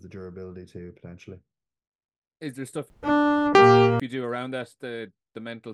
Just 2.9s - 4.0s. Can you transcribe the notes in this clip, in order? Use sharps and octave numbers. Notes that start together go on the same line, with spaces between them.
D4
A#2 A#3 G4